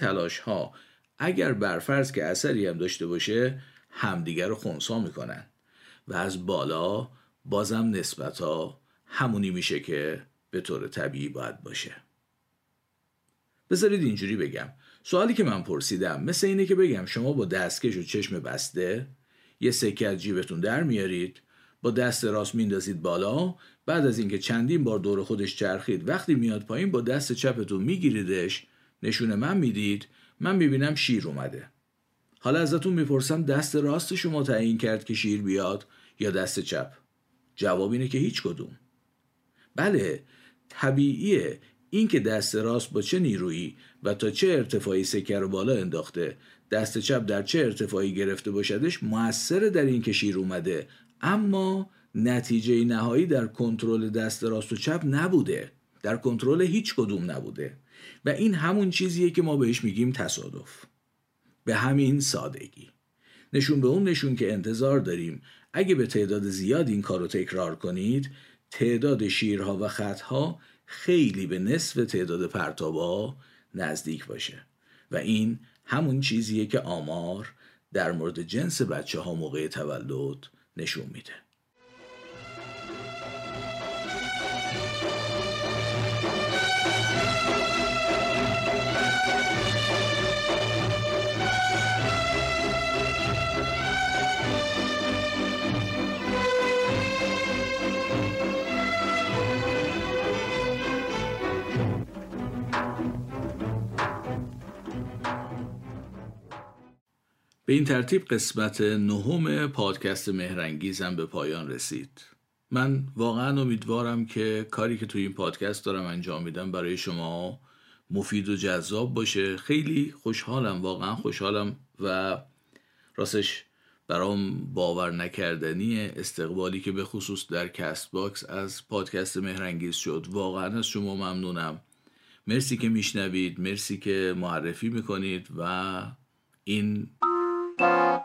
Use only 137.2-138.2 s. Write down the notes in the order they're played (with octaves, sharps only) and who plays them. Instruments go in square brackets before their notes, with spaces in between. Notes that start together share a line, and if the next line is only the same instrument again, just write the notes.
[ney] F4 [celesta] A#5 D#6 E6
[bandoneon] F3 B3 C#4 [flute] F4 [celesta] F5 E7 [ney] G#5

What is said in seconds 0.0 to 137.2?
تلاش ها اگر برفرض که اثری هم داشته باشه همدیگر رو خونسا می‌کنن. و از بالا بازم نسبت ها همونی میشه که به طور طبیعی باید باشه. بذارید اینجوری بگم. سوالی که من پرسیدم مثل اینه که بگم شما با دستکش و چشم بسته یه سکه از جیبتون در میارید با دست راست میندازید بالا بعد از اینکه چندین بار دور خودش چرخید وقتی میاد پایین با دست چپتون میگیریدش نشونه من می‌دید من می‌بینم شیر اومده. حالا ازتون می‌پرسم دست راست شما تعیین کرد که شیر بیاد یا دست چپ؟ جواب اینه که هیچ کدوم. بله طبیعیه اینکه دست راست با چه نیرویی و تا چه ارتفاعی سکه رو بالا انداخته دست چپ در چه ارتفاعی گرفته باشدش موثر در این که شیر اومده. اما نتیجه نهایی در کنترل دست راست و چپ نبوده. در کنترل هیچ کدوم نبوده. و این همون چیزیه که ما بهش میگیم تصادف. به همین سادگی. نشون به اون نشون که انتظار داریم. اگه به تعداد زیاد این کار رو تکرار کنید تعداد شیرها و خطها خیلی به نصف تعداد پرتابا نزدیک باشه. و این همون چیزیه که آمار در مورد جنس بچه ها موقع تولد نشون میده. به این ترتیب قسمت نهم پادکست مهرنگیزم به پایان رسید. من واقعا امیدوارم که کاری که توی این پادکست دارم انجام میدم برای شما مفید و جذاب باشه. خیلی خوشحالم واقعا خوشحالم و راستش برام باور نکردنی استقبالی که به خصوص در Castbox از پادکست مهرنگیز شد. واقعا از شما ممنونم. مرسی که میشنوید مرسی که معرفی می‌کنید و این